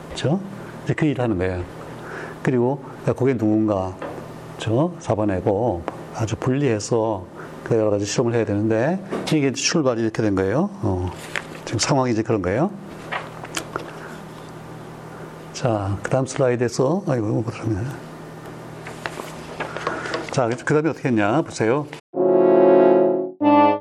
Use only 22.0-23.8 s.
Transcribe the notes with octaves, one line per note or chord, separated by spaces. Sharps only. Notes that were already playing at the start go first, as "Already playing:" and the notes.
C#3 F3 A3 C#4 E4 F#4
G#2 D4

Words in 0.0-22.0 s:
그죠? 이제 그 일을 하는 거예요. 그리고 거기에 누군가, 저 잡아내고 아주 분리해서 그 여러 가지 실험을 해야 되는데, 이게 출발이 이렇게 된 거예요. 어, 지금 상황이 이제 그런 거예요. 자, 그 다음 슬라이드에서, 아이고, 그러면. 자, 그 다음에 어떻게 했냐, 보세요.